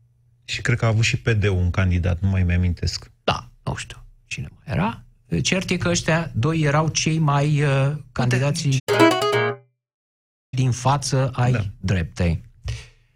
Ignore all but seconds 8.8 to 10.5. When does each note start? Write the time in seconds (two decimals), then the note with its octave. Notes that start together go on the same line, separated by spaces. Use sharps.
8.88 A#2 G#3 G#4
9.00 E4
9.11 F#4
9.22 G#4
9.32 A#2 G#3